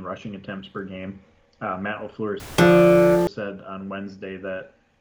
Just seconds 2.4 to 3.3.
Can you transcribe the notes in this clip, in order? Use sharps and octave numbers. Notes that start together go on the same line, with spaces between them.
D3 F3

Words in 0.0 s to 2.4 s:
rushing attempts per game. Uh, Matt LaFleur